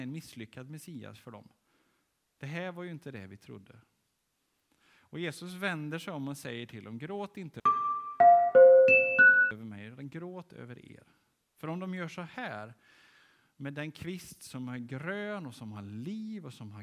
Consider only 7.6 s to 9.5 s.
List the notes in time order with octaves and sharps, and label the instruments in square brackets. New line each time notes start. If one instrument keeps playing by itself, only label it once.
[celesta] D6
F5
C5
E7
F#6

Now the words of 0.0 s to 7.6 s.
en misslyckad Messias för dem. Det här var ju inte det vi trodde. Och Jesus vänder sig om och säger till dem, gråt inte